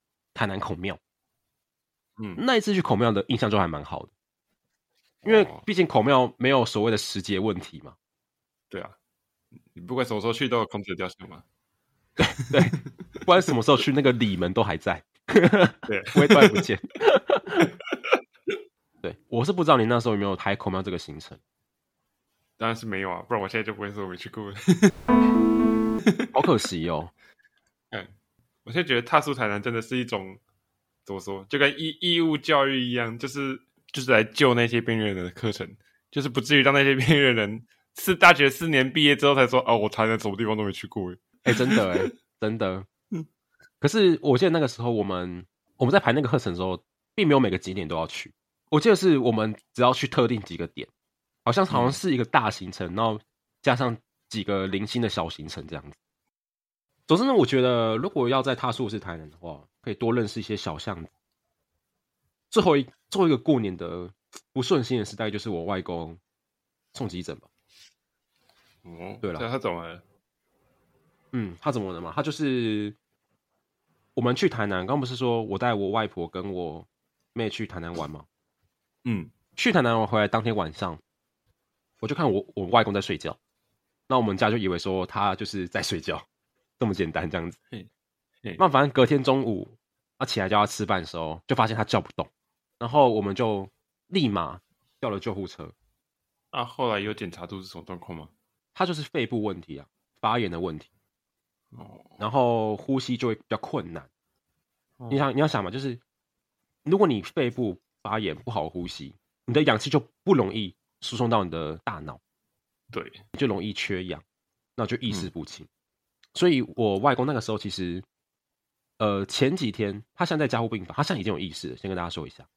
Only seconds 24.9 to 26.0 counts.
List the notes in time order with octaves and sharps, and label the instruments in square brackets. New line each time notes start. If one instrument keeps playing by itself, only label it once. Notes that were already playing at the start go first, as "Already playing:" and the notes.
[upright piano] A3 [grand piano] B3
[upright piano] E4
A3